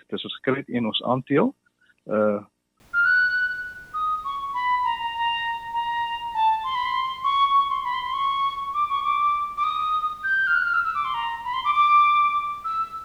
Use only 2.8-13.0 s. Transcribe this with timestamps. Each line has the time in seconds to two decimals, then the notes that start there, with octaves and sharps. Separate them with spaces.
2.94 F6
3.04 F#6
3.94 D#6
4.24 C#6
4.54 B5
4.84 A#5
4.99 A#5
5.15 A#5
5.73 A#5
6.34 A5
6.64 C6
6.75 B5
6.85 C6
7.24 C#6
7.54 C#6
7.70 C6
7.84 B5
7.94 C6
8.04 C6
8.14 C#6
8.74 D6
8.89 C#6
9.04 D6
9.57 D6
9.64 D#6
10.24 G6
10.47 F6
10.55 F#6
10.64 F6
10.74 E6
10.84 E6
10.95 D6
11.05 C6
11.14 A#5
11.45 B5
11.54 C6
11.65 D6
11.75 D6
12.64 E6